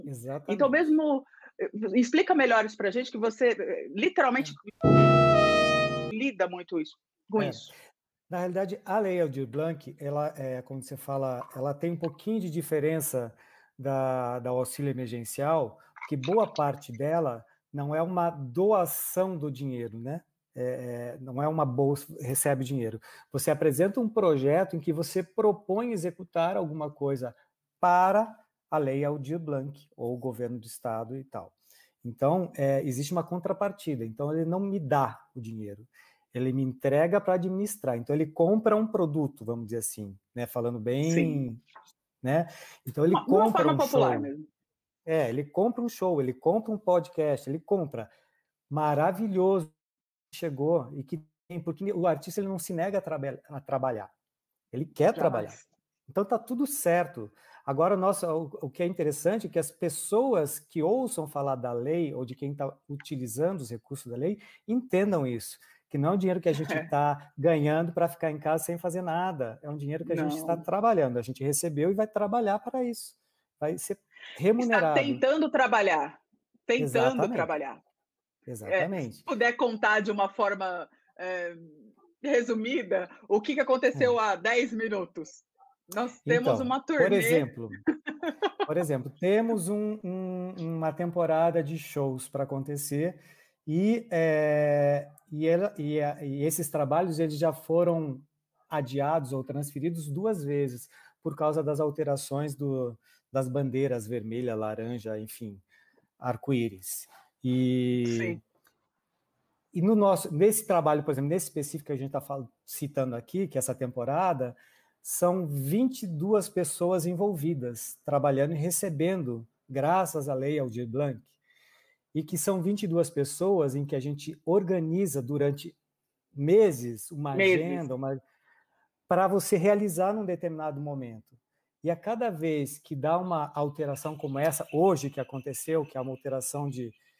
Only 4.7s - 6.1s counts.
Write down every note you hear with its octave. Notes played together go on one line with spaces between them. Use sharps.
D#2 C#3 F3 G#3 B3 E5
D#5